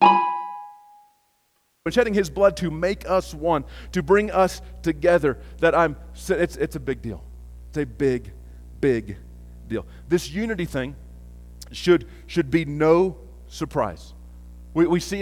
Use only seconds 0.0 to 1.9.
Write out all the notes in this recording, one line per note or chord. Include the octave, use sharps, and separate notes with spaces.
G#5 A#5 B5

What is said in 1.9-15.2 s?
in shedding his blood to make us one, to bring us together, that I'm, it's, it's a big deal. It's a big, big deal. This unity thing should, should be no surprise. We, we see